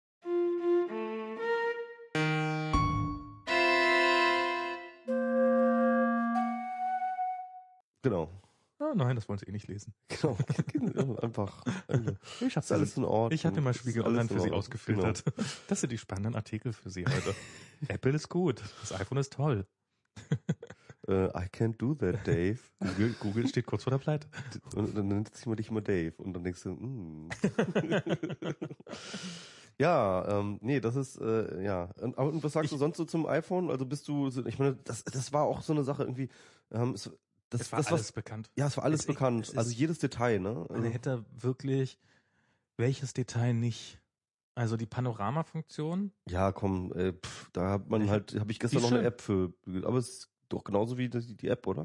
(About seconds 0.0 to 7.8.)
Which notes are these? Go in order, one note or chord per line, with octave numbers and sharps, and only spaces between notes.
F4
F4
A3
A#4
D#3
D1 G#1 D4 C#6
C4 F4 B4 C5 E5 F5
A#3 C5
F#5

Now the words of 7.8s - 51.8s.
genau. Ah, nein, das wollen sie eh nicht lesen. Genau. einfach. Also, Ich ist alles in Ordnung. ich hatte mal Spiegel Online in für sie ausgefiltert. Das sind die spannenden Artikel für sie heute. Apple ist gut. Das iPhone ist toll. Genau. Äh, I can't do that, Dave. Google, Google steht kurz vor der Pleite. Und dann nennt sich mal dich mal Dave und dann denkst du, hm. ja, ähm, nee, das ist äh, ja. Und, aber- und was sagst du sonst so zum iPhone? Also bist du, ich meine, das, das war auch so eine Sache irgendwie. Ähm, es, das, Es war das, alles was, bekannt. ja, es war alles Es- bekannt. es also jedes Detail, ne? Man Also, hätte wirklich, welches Detail nicht? Also die Panoramafunktion, ja, komm, äh, pff, da hat man halt, habe ich gestern noch eine. App für, aber es ist doch genauso wie die, die App, oder?